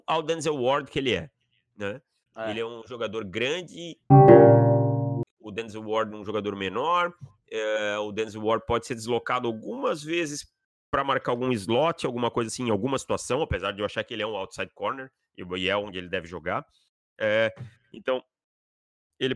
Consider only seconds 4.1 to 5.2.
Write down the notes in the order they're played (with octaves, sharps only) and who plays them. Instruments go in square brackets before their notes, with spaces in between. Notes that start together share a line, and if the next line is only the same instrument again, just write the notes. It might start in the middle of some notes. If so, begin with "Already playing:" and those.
Already playing: [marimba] C#3 C#4 [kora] G3 D4 G4
[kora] A#2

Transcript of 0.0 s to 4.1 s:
ao Denzel Ward que ele é, né? É. Ele é um jogador grande,